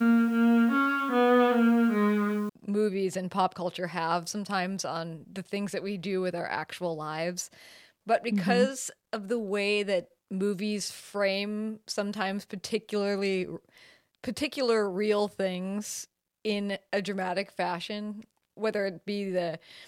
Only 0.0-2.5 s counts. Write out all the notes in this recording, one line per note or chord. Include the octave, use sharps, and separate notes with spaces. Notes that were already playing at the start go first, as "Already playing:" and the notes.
Already playing: A#3
A#3
C#4
B3
A#3
G#3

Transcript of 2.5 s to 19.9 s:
movies and pop culture have sometimes on the things that we do with our actual lives. But because of the way that movies frame sometimes particularly particular real things in a dramatic fashion, whether it be the